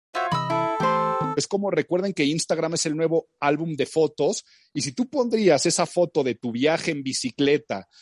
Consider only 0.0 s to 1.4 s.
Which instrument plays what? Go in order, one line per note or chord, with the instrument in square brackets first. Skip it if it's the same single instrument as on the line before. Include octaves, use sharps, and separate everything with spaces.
[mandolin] F4 C#5 [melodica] F#4 C5 E5
[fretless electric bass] C3 E3 [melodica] D#5 [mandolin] B5 E6
[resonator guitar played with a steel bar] E4 [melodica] A4
[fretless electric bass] E3 A3 [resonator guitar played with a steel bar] G4 C5
[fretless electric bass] D#3 C4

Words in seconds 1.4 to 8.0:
Es como recuerden que Instagram es el nuevo álbum de fotos y si tú pondrías esa foto de tu viaje en bicicleta